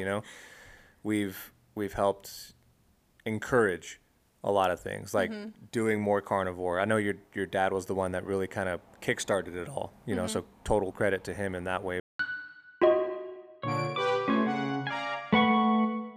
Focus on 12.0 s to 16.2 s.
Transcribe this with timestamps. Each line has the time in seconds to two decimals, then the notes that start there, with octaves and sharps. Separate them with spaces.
12.19 F#6
12.82 F4 F#4 D#5
13.63 A#2 D3 C#5 D7
13.96 G4 B4 D6
14.28 A3 C#4 F4 C#5
14.46 C#3 F#5
14.87 D5 F5 G#5 A#5
15.33 A3 B4 F#5 C#6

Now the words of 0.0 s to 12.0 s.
You know, we've we've helped encourage a lot of things like doing more carnivore. I know your your dad was the one that really kind of kickstarted it all. You know, so total credit to him in that way.